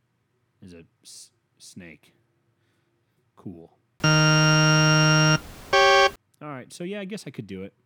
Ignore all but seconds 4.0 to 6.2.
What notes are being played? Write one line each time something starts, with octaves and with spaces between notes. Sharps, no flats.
D#3 F6
G4 C#5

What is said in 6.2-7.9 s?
All right, so yeah, I guess I could do it.